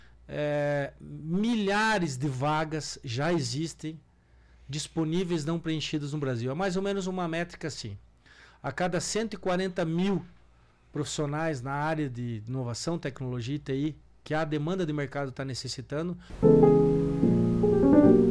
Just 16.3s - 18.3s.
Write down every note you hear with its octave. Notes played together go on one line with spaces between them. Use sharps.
C#3 E3 G#3 B3 A4
G#4
A#2 F3 G#3
G#4
G4
C#4
D4
B2 F#3 A#3 G4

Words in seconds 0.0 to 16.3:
é, milhares de vagas já existem disponíveis não preenchidas no Brasil. É mais ou menos uma métrica assim. A cada 140 mil profissionais na área de inovação, tecnologia e TI que a demanda de mercado está necessitando,